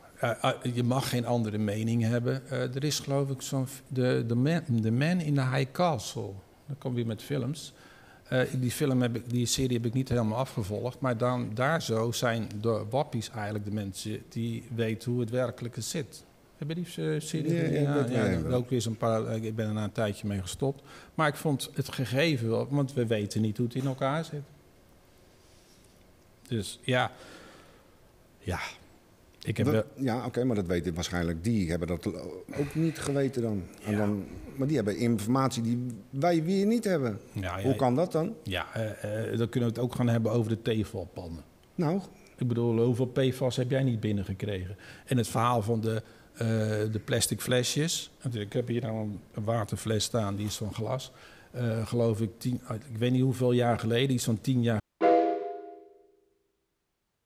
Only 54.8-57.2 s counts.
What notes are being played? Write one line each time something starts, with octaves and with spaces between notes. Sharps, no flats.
E4 G4 G#4 B4 D#5 F5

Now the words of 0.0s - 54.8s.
ja. Eh, je mag geen andere mening hebben. Eh, er is geloof ik zo'n... f- De, de, man, the Man in the High Castle. Dan kom je met films. Die, film heb ik, die serie heb ik niet helemaal afgevolgd. Maar dan, daar zo zijn de wappies eigenlijk de mensen die weten hoe het werkelijke zit. Heb je die eh, serie Ja, ja, ook weer zo'n paar... eh, Ik ben er na een tijdje mee gestopt. Maar ik vond het gegeven wel... Want we weten niet hoe het in elkaar zit. Dus ja... Ja. Ik heb... Ja, oké, maar dat weten waarschijnlijk. Die hebben dat ook niet geweten dan. En dan. Maar die hebben informatie die wij weer niet hebben. Hoe kan dat dan? Ja, eh, dan kunnen we het ook gaan hebben over de tevalpannen. Nou, Ik bedoel, hoeveel PFAS heb jij niet binnengekregen? En het verhaal van de, eh, de plastic flesjes. Ik heb hier nou een waterfles staan, die is van glas. eh, geloof ik, tien, ah, ik weet niet hoeveel jaar geleden, iets van tien jaar